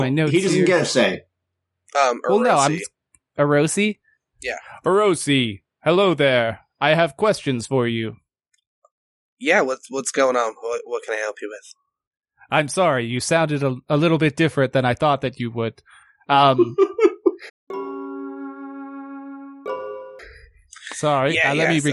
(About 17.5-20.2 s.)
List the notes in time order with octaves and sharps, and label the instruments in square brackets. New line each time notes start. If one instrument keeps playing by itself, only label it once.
[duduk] C#4 [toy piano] G4 B5
[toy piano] G#4 C5 B5